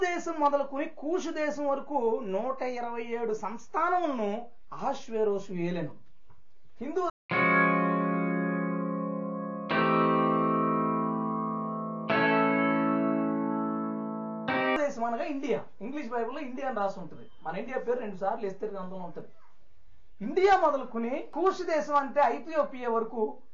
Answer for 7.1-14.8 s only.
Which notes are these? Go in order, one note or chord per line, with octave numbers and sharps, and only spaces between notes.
F3 G#3 C#4 F#4
E3 A3 C4 D#4 G4
E3 A3 C#4 E4 A4
C4 D#4 G4